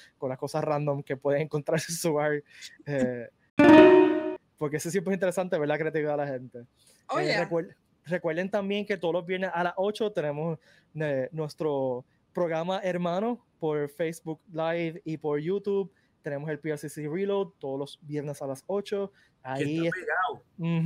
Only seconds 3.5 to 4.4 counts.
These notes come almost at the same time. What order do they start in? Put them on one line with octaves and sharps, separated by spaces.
D4 F4 D#4 D#5 F#4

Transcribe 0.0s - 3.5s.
con las cosas random que pueden encontrar en su bar. eh,